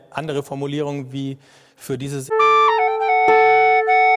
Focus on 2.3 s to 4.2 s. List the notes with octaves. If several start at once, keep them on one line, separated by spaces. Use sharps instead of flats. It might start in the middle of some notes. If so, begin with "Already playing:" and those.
Already playing: A4
D6
A#5
F#5
G5
G5
F#5
A4
F#5